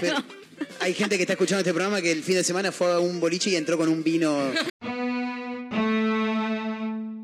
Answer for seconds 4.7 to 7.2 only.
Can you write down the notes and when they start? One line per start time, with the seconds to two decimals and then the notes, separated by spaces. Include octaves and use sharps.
4.83 B3
5.72 A3